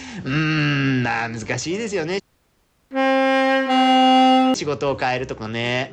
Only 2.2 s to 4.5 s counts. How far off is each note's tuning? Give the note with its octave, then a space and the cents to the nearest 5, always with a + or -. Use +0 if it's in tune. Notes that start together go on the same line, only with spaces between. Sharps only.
C4 +30
C4 -15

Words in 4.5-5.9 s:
仕事を変えるとかね。